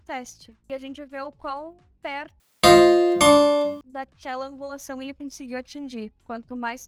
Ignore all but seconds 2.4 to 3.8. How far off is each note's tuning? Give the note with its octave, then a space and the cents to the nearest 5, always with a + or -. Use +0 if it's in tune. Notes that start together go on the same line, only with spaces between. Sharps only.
F4 +0 C5 +0 D#5 +0
D4 -10 C6 +25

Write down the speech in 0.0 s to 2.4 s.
teste. E a gente vê o quão perto